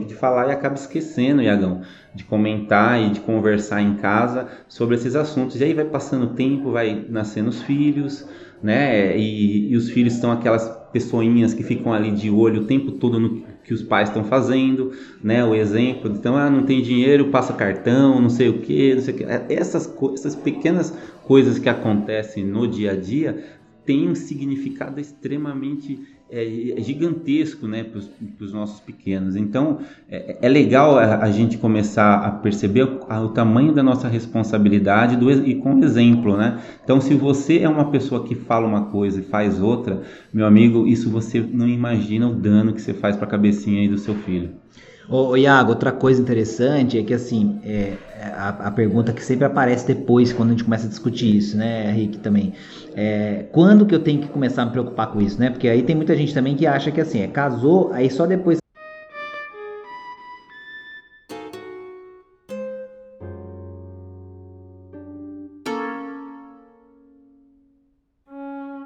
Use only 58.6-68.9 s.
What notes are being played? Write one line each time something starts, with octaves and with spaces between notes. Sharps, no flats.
D#5
D5
G#4
B5
B5
A6
D#2 D#4 F#4 A4 F5 G#5
F#4
G#3 C5
F#2 G#3 F4 G6
D4 G4
A#3 C#4 A4
C#4